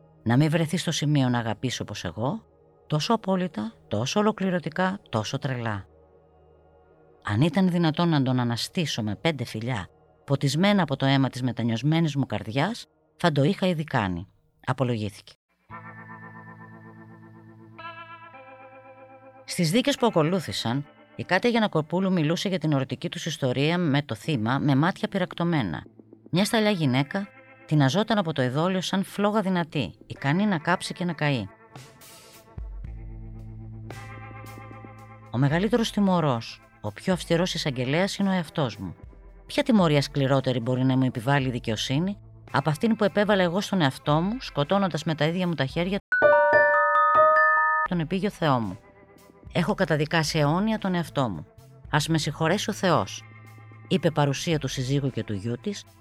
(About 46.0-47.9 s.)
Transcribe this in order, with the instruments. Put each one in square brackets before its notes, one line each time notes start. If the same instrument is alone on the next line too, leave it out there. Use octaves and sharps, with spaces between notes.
[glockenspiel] F#6
[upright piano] D5
[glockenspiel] A#5
[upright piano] D5 [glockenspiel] A6
[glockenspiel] D#6
D#6
[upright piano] D#5 [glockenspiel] D#6
[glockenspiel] A6
A#5